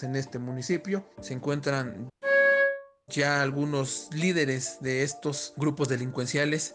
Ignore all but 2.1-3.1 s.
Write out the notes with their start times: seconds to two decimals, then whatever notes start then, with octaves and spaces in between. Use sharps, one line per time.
2.24 C#5